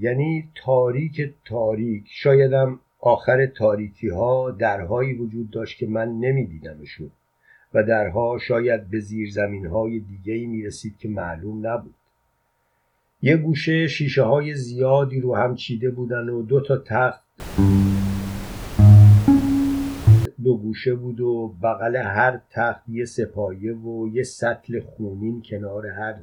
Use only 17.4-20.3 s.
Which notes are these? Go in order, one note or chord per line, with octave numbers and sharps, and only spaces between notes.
G2
G#2
C#4
A2